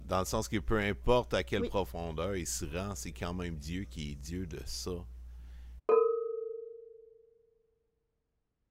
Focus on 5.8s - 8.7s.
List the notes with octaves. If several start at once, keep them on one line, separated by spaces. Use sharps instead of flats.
A4 A#4